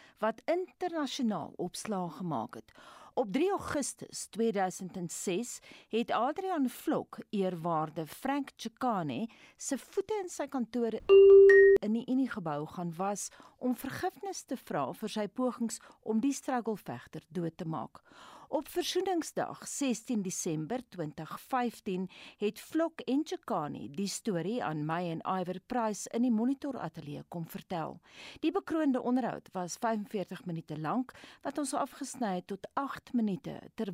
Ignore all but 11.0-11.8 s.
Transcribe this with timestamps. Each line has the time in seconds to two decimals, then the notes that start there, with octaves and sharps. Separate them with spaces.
11.09 G4
11.30 G4
11.49 G4 A#6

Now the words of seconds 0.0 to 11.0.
wat internasionaal opslag gemaak het. Op 3 Augustus 2006 het Adrian Vlok, eerwaarde Frank Chikane, se voete in sy kantoor